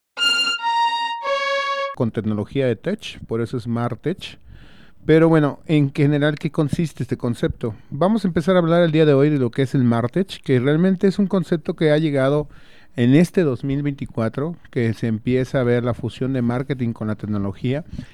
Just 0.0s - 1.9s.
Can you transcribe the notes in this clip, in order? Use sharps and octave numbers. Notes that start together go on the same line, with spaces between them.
F6
A#5
C#5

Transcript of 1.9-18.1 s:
con tecnología de tech, por eso es Martech. Pero bueno, en general, ¿qué consiste este concepto? Vamos a empezar a hablar el día de hoy de lo que es el Martech, que realmente es un concepto que ha llegado en este 2024, que se empieza a ver la fusión de marketing con la tecnología.